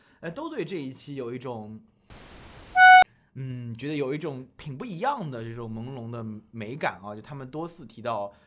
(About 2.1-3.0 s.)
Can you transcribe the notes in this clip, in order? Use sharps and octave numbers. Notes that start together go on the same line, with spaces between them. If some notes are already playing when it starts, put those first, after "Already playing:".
F#5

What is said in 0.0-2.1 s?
呃都对这一期有一种